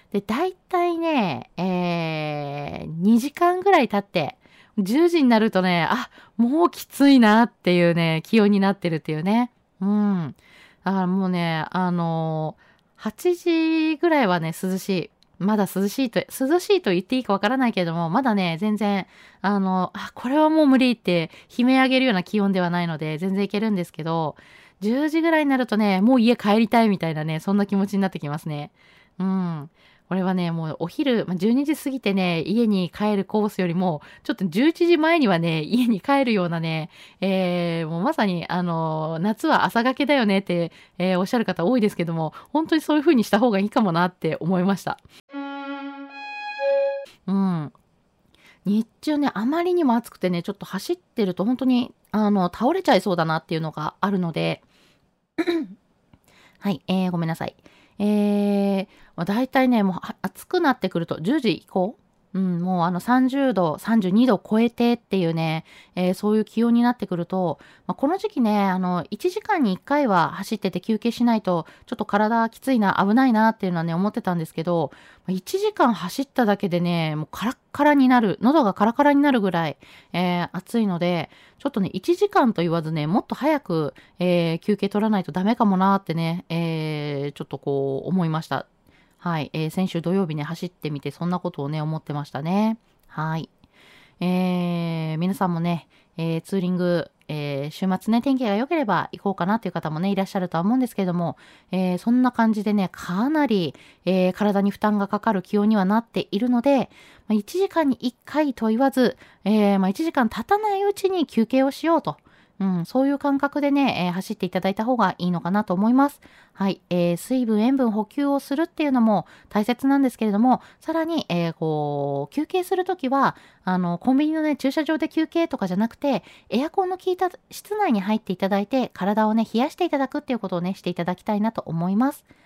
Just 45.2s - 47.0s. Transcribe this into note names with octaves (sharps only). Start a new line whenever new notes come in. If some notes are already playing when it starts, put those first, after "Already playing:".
C#4
G#5
C#5